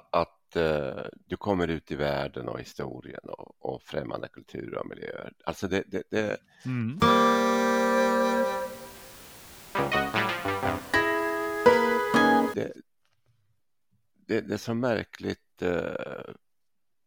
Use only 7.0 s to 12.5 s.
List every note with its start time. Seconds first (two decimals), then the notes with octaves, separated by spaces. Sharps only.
7.02 G3 A#3 C5 D6
9.75 C#2 G#2 G3
9.92 C#2 F#4 D#5
10.14 A2 F#3 G3
10.29 F3
10.45 G2 G3
10.63 E2 G2 C3
10.94 E4 G#4 A#6
11.66 A#3 A#4 B4
12.14 A#3 C#4 D#4 D#5 G#5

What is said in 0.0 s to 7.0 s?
Att eh, du kommer ut i världen och historien och, och främmande kulturer och miljöer. Alltså det, det, det, mm.